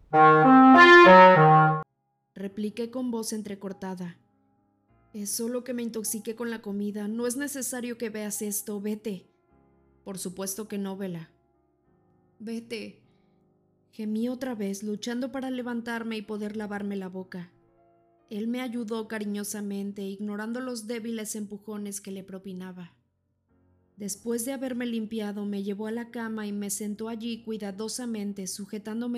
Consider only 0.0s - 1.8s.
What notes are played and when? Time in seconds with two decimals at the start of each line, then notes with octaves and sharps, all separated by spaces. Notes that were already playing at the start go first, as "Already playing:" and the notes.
0.13 D#3
0.44 C4
0.75 F4
1.06 F#3
1.37 D#3